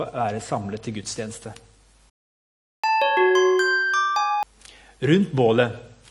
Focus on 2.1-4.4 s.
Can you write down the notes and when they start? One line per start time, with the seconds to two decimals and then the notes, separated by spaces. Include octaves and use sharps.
2.84 A5
3.02 C#5
3.17 F#4
3.35 C6
3.59 G6
3.94 D6
4.16 G#5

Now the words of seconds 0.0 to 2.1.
være samlet til gudstjeneste.